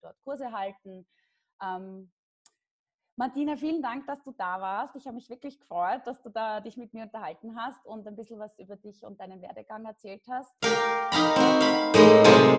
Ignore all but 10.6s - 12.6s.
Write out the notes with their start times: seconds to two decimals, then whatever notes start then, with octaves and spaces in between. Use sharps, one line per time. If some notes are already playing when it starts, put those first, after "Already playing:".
10.62 G4 A#4 F5
11.12 D#4 F5 A#5 B5
11.36 C4 F#4
11.61 F5 B5
11.94 A2 G#3 A#3 D#4
12.24 C3 F#3 G#3 F4 C5 A5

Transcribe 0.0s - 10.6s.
dort Kurse halten. Ähm, Martina, vielen Dank, dass du da warst. Ich habe mich wirklich gefreut, dass du da dich mit mir unterhalten hast und ein bisschen was über dich und deinen Werdegang erzählt hast.